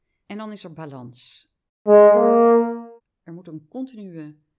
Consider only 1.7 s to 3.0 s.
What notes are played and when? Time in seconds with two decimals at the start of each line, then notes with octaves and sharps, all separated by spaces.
1.87 G#3
2.16 A#3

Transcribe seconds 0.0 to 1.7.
En dan is er balans.